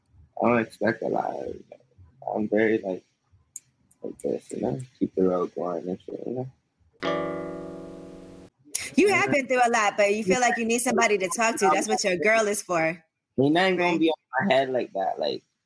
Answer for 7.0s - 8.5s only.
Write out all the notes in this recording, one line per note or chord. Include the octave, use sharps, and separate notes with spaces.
F#2 E3 D5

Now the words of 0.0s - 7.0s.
I don't expect a lot. I'm very like, like this, you know, keep the road going and shit, you know.